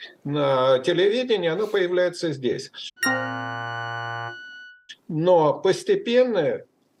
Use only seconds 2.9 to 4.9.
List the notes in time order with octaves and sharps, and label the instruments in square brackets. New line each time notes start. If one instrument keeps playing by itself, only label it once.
[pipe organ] A#2 [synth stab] C4 F6 [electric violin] F#6 [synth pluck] A#6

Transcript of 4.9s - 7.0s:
Но постепенно